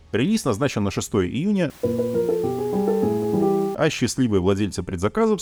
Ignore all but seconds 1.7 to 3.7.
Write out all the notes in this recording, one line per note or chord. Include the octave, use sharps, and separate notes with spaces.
A#2 B4
B4
F3 A#4
A4
B2 G4
G#4
G3 G#4
A4
A2 G#4
G#4
E3 G3
G4